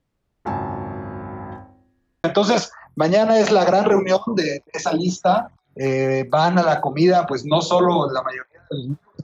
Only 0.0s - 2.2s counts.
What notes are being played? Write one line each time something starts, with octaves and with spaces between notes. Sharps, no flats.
G#1 C#2 F#2 G#5 A5